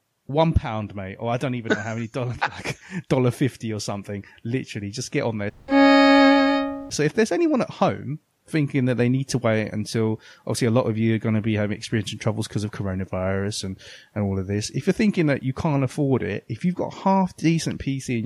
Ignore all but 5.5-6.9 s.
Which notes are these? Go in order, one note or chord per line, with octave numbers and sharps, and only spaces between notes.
C#4 D#5